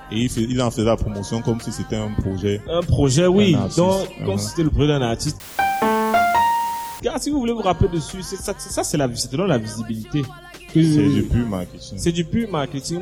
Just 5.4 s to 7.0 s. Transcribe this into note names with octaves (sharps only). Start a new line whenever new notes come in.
G5
A3
F5
A#5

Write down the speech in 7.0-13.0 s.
Car si vous voulez vous rappeler dessus, c'est ça, c'est ça, c'est la, la visibilité. C'est du pur marketing. c'est du pur marketing.